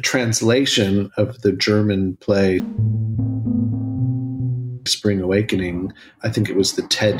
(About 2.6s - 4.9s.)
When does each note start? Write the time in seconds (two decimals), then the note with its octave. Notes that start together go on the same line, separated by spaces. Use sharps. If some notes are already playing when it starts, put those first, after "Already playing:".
Already playing: G#3 A#3
2.78 A2
3.18 A2 A#3 C4
3.45 A3 B3
3.58 A2
3.72 A#3 C4
3.98 B2
4.39 B2